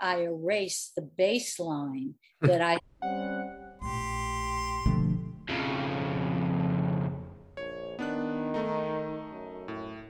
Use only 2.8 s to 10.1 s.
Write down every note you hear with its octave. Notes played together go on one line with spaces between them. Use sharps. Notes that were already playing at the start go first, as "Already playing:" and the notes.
G3 C4 C#4 F#5
A#1 A2 G4 C6
B2 D3 F3 A3
F2 C#3
A#1 C#5
D#3 B3 D4 F#6
A3 D#4
F#2
A2